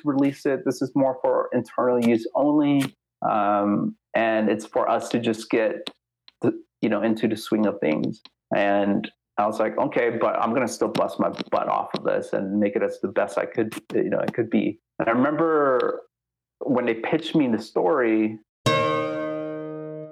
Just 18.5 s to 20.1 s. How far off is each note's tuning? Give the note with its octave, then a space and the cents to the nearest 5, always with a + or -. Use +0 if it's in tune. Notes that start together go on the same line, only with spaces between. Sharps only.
D#3 -10 C#5 -45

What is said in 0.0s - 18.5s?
release it. This is more for internal use only, um, and it's for us to just get, the, you know, into the swing of things." And I was like, okay, but I'm gonna still bust my butt off of this and make it as the best I could, you know, it could be. And I remember when they pitched me the story,